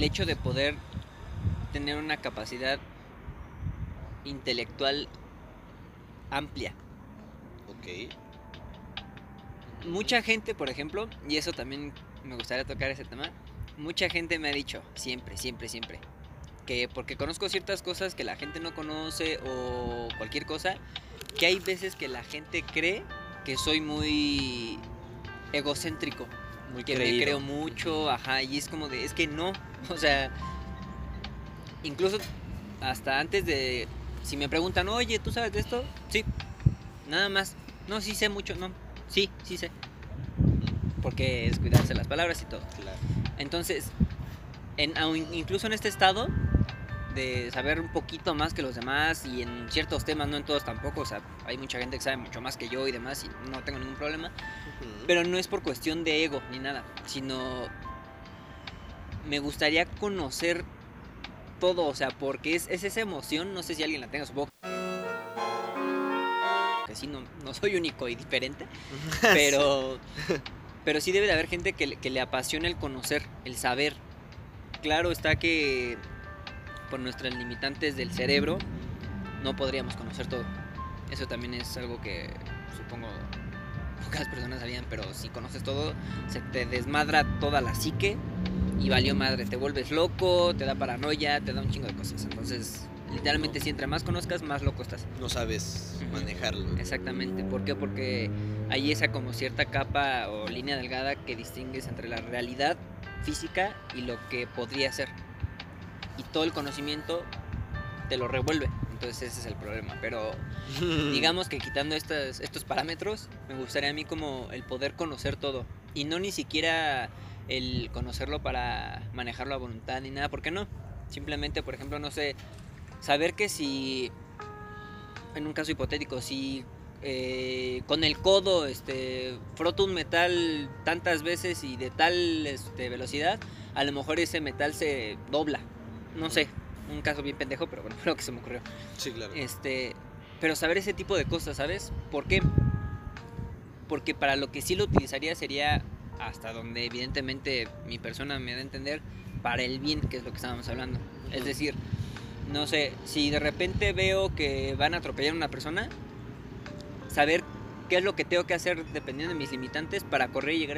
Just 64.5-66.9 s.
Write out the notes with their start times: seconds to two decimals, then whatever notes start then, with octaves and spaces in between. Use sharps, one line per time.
64.64 E2 F#3 E5
65.03 A2 A#4
65.36 A#2 F#3 A3 G#5 C6
65.74 F3 G#3 C#4 F#4
66.10 A#4
66.41 G3 E4 F5 C#6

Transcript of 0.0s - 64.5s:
el hecho de poder tener una capacidad intelectual amplia. Ok. Mucha gente, por ejemplo, y eso también me gustaría tocar ese tema, mucha gente me ha dicho, siempre, siempre, siempre, que porque conozco ciertas cosas que la gente no conoce o cualquier cosa, que hay veces que la gente cree que soy muy egocéntrico, Muy que me creo mucho, ajá, y es como de, es que no, o sea, incluso hasta antes de, si me preguntan, oye, ¿tú sabes de esto? Sí, nada más, no, sí sé mucho, no, sí, sí sé, porque es cuidarse las palabras y todo. Claro. Entonces, en, incluso en este estado de saber un poquito más que los demás y en ciertos temas, no en todos tampoco, o sea, hay mucha gente que sabe mucho más que yo y demás y no tengo ningún problema, Ujú. pero no es por cuestión de ego ni nada, sino me gustaría conocer todo, o sea, porque es, es esa emoción, no sé si alguien la tenga, supongo